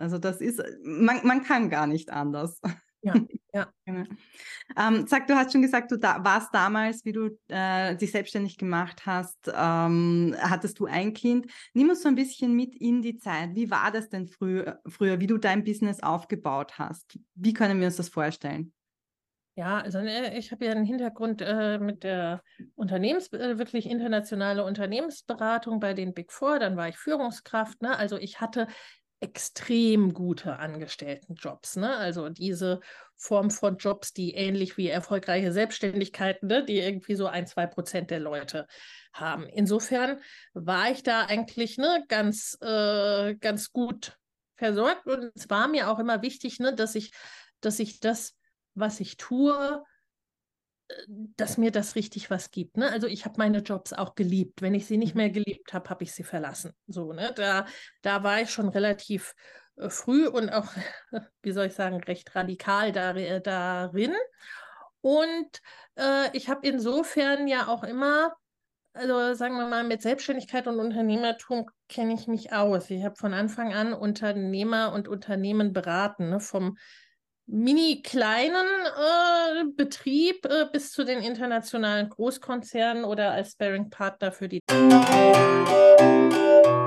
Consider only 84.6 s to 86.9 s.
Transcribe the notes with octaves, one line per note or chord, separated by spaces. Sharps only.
C3 C4 C5
B3 B4
F3 C4
G3 G4
C3 F3 F4
G3 B3 D4
C3 E4
G3 B3 D4
B2